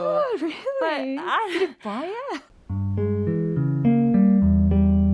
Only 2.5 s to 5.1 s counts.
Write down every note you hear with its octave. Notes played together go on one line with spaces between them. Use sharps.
G2
G#3
E3
C#3
A#3
G3
E2
G3